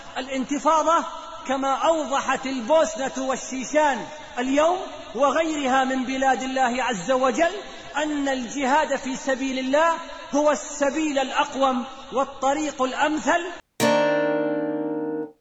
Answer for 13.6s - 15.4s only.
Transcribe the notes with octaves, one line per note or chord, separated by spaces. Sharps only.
D#3 A#3 C4 D4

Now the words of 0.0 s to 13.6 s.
الانتفاضة كما أوضحت البوسنة والشيشان اليوم وغيرها من بلاد الله عز وجل أن الجهاد في سبيل الله هو السبيل الأقوم والطريق الأمثل